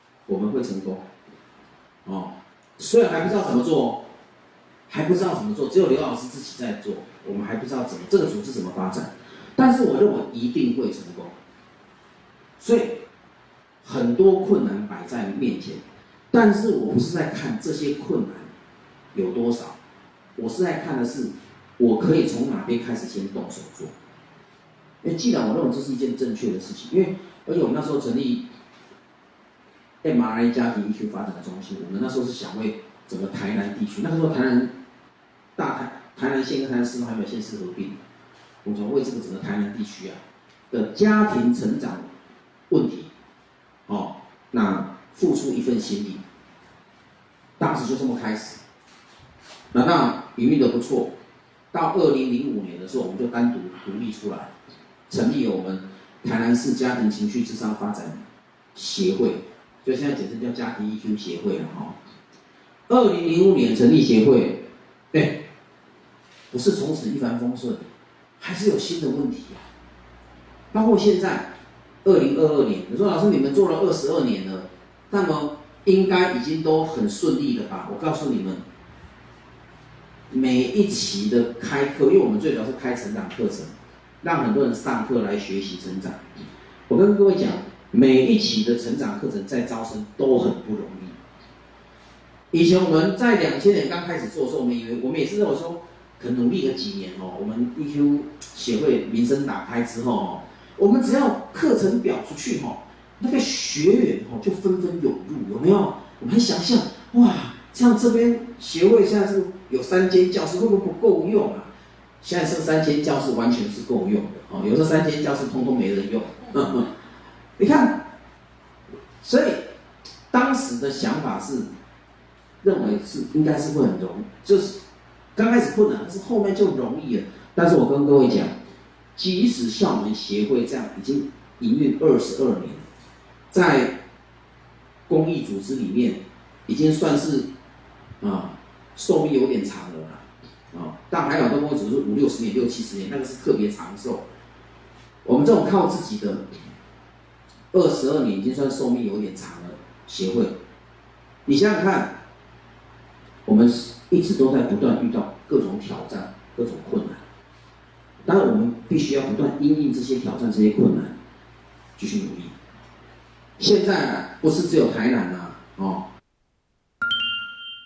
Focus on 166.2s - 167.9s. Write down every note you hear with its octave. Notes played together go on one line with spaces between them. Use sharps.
F6
G7
F7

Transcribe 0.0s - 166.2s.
我们会成功。哦，虽然还不知道怎么做，还不知道怎么做，只有刘老师自己在做，我们还不知道怎么这个组织怎么发展，但是我认为一定会成功。所以很多困难摆在面前，但是我不是在看这些困难有多少，我是在看的是我可以从哪边开始先动手做。因为既然我认为这是一件正确的事情，因为而且我们那时候成立 MRI 家庭 EQ 发展的中心，我们那时候是想为整个台南地区，那个时候台南 大台台南县跟台南市都还没有县市合并，我们为这个整个台南地区啊的家庭成长问题，哦，那付出一份心力，当时就这么开始，那那营运的不错，到二零零五年的时候，我们就单独独立出来。成立了我们台南市家庭情绪智商发展协会，就现在简称叫家庭 EQ 协会了哈。二零零五年成立协会，哎，不是从此一帆风顺，还是有新的问题啊。包括现在二零二二年，你说老师你们做了二十二年了，那么应该已经都很顺利了吧？我告诉你们，每一期的开课，因为我们最主要是开成长课程。让很多人上课来学习成长。我跟各位讲，每一期的成长课程在招生都很不容易。以前我们在两千年刚开始做的时候，我们以为我们也是认为说，可努力个几年哦，我们 EQ 协会名声打开之后哦，我们只要课程表出去哦，那个学员哦就纷纷涌入，有没有？我们想象哇，像这边协会现在是有三间教室，会不会不够用啊？现在剩三间教室完全是够用的哦，有这三间教室通通没人用。呵 呵你看，所以当时的想法是认为是应该是会很容，就是刚开始困难，但是后面就容易了。但是我跟各位讲，即使像我们协会这样已经营运二十二年，在公益组织里面已经算是啊寿命有点长了。啊，但还有很多公司只是五六十年、六七十年，那个是特别长寿。我们这种靠自己的二十二年已经算寿命有点长了。协会，你想想看，我们一直都在不断遇到各种挑战、各种困难，当然我们必须要不断因应这些挑战、这些困难，继续努力。现在，不是只有台南啊，哦，